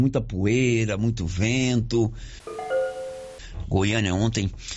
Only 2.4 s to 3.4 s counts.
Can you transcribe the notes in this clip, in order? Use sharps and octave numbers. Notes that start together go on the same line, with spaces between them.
A4
F#5
C5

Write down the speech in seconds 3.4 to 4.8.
Goiânia ontem